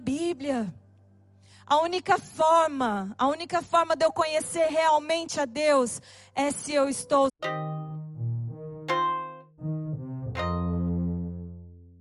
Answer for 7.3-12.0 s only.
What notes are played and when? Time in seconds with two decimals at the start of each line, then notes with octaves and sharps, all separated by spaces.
7.42 D#3 C4 G4 D#5
8.16 A#2
8.53 D#3
8.88 C4 F4 C5
9.62 D#3
9.99 C3
10.35 F2 C4 F4 A#4 D#5